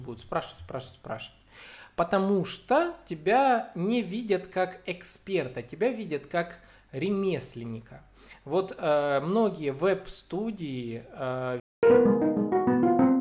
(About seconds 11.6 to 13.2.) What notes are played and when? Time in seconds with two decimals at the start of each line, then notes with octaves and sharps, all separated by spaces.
11.83 A#4
11.90 B3 B4
12.05 G#3
12.22 D#4
12.37 G#3
12.52 F#4
12.67 B3
12.83 F4
12.99 C4